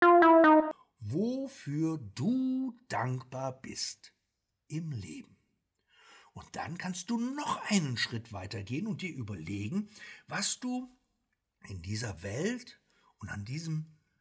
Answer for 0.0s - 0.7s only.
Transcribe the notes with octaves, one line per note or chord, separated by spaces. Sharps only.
F4
E4
D#4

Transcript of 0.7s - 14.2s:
wofür du dankbar bist im Leben. Und dann kannst du noch einen Schritt weiter gehen und dir überlegen, was du in dieser Welt und an diesem